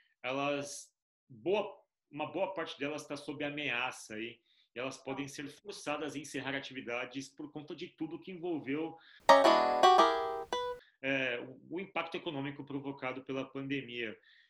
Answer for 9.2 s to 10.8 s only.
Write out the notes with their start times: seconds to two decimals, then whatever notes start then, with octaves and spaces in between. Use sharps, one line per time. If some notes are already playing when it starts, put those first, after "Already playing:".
9.29 C#4 G4 D#5 E5 A#5
9.44 G#3 B3 D4 E4 F#4
9.83 F#4 G4
9.98 E4 G4 G#4 A#4
10.53 B4